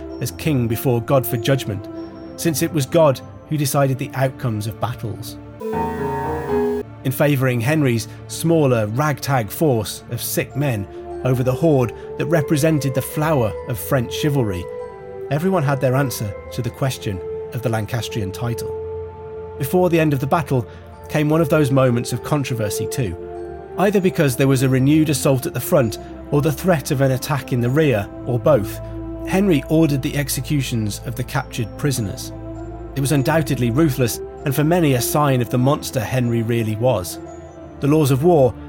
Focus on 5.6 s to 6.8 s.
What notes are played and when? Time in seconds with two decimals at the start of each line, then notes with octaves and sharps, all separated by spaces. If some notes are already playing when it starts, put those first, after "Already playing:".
Already playing: A3 B4
5.73 E2
5.98 C#3
6.24 D#2
6.49 B3 G#4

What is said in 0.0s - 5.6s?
as king before God for judgment, since it was God who decided the outcomes of battles.